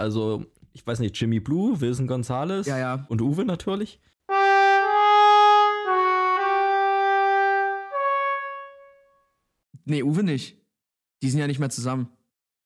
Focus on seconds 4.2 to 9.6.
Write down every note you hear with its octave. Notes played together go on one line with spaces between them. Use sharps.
G4
G#4
F#4
G4
C#5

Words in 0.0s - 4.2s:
Also, ich weiß nicht, Jimmy Blue, Wilson Gonzalez ja, ja. und Uwe natürlich?